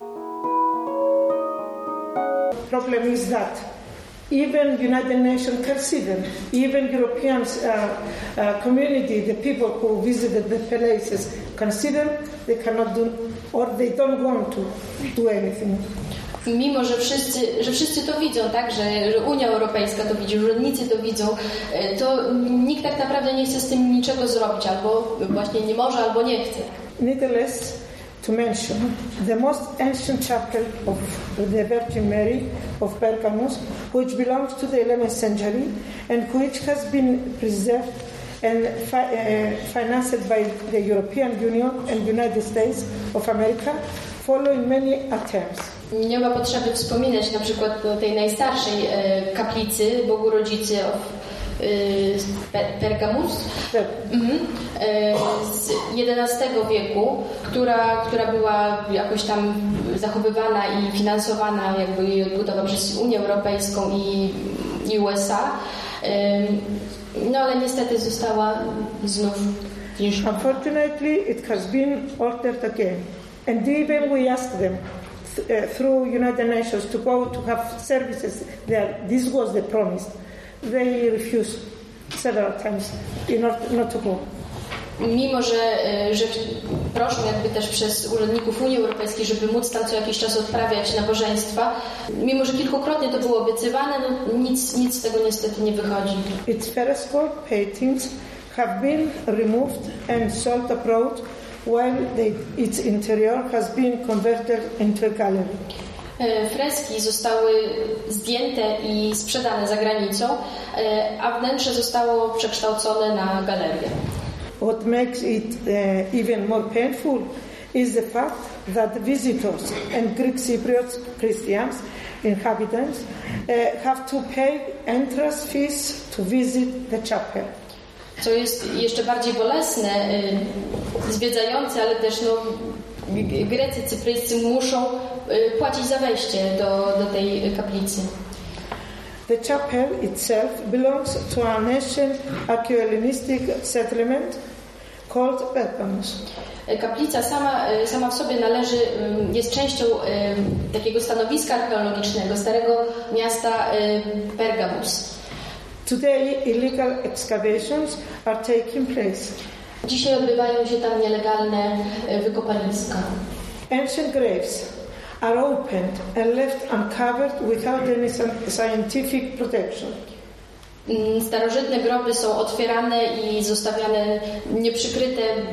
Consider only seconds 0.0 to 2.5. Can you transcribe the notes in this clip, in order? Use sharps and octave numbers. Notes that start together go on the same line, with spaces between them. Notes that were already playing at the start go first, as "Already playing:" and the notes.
Already playing: A#3 F#4 G#4
E4
E4 B4
A#3
C#5
E4
D#4 D#5
G#3
D#4
C#4 F#5